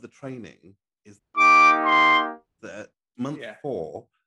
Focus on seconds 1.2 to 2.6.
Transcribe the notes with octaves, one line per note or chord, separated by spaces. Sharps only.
A#3 D#4 G4 D6
C6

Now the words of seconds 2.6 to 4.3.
that month Yeah. four